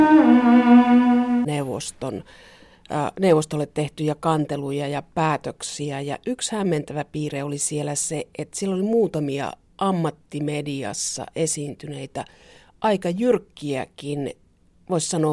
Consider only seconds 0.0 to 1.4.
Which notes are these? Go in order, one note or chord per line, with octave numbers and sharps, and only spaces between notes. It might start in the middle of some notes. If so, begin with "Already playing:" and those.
Already playing: D#4
B3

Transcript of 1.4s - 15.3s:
neuvoston neuvostolle tehtyjä kanteluja ja päätöksiä. Ja yksi hämmentävä piirre oli siellä se, että siellä oli muutamia ammattimediassa esiintyneitä aika jyrkkiäkin voisi sanoa